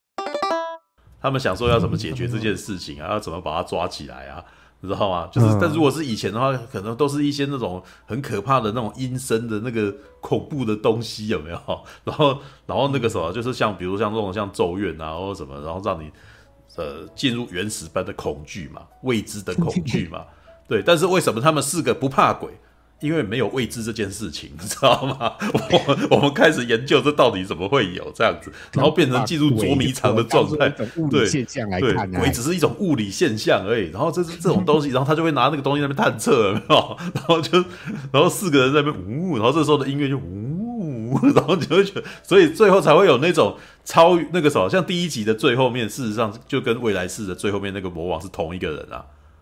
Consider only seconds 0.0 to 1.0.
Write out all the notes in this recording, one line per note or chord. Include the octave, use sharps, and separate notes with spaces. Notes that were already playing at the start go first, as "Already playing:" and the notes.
G4
D4
D5
G4
E4